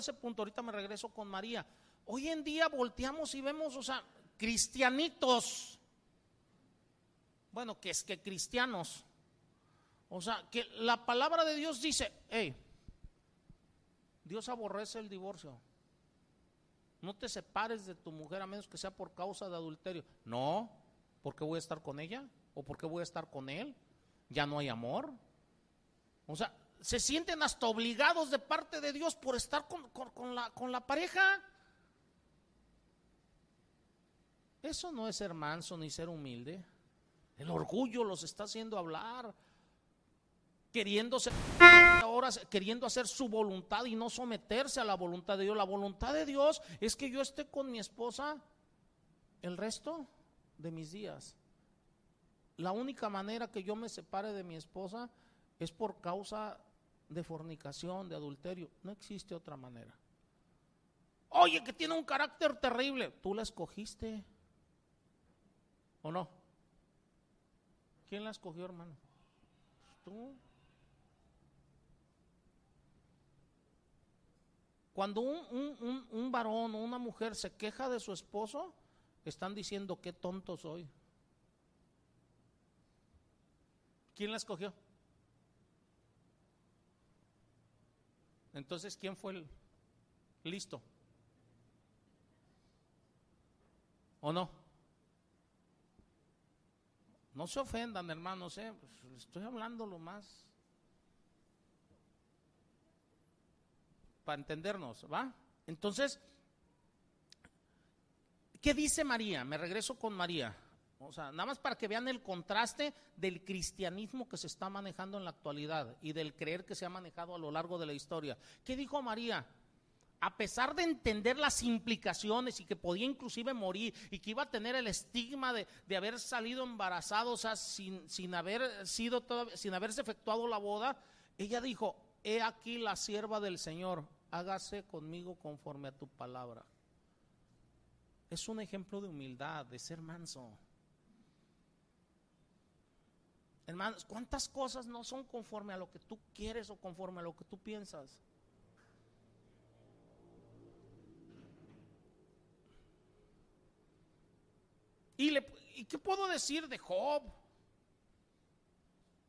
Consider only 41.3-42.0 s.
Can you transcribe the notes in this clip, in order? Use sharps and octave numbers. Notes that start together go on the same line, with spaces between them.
F4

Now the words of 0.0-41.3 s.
ese punto, ahorita me regreso con María. Hoy en día volteamos y vemos, o sea, cristianitos. Bueno, que es que cristianos. O sea, que la palabra de Dios dice, hey, Dios aborrece el divorcio. No te separes de tu mujer a menos que sea por causa de adulterio. No, porque voy a estar con ella o porque voy a estar con él. Ya no hay amor. O sea, se sienten hasta obligados de parte de Dios por estar con, con la pareja. Eso no es ser manso ni ser humilde. El orgullo los está haciendo hablar queriéndose